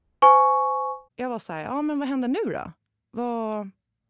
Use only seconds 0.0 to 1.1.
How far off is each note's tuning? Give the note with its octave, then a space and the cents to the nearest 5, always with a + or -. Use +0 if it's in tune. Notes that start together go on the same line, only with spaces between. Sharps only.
C5 -30 G#5 +15 C#6 +0